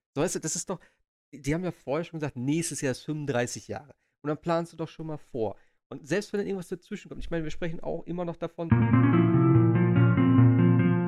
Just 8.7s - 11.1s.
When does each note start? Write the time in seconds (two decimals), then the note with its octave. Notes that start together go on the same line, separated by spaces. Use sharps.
8.71 A#2 A#3
8.82 A#3
8.93 A#2 C4
9.03 C#4
9.13 F3 E4
9.34 C3
9.54 A#2
9.75 F3
9.96 A#2 C#4
10.17 A#2 C4
10.38 A#2
10.58 F3
10.79 F3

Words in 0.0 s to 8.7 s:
So, weißt du, das ist doch, die haben ja vorher schon gesagt, nächstes Jahr ist 35 Jahre. Und dann planst du doch schon mal vor. Und selbst wenn dann irgendwas dazwischen kommt, ich meine, wir sprechen auch immer noch davon,